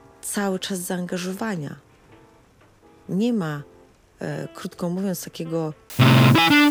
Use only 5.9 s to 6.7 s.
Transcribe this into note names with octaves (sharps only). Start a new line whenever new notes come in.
A2 C3
E4 G#5
D4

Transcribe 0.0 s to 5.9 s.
cały czas zaangażowania. Nie ma, e, krótko mówiąc, takiego